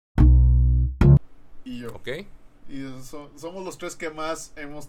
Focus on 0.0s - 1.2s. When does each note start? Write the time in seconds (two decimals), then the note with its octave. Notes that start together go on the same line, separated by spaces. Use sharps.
0.18 B1 D#4
1.01 C#2 F3